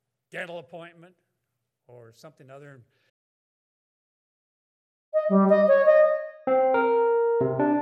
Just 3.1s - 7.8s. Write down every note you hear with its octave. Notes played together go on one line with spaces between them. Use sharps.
D#5
G3
D#5
C#5
D#5
C4
A#4
C3
D4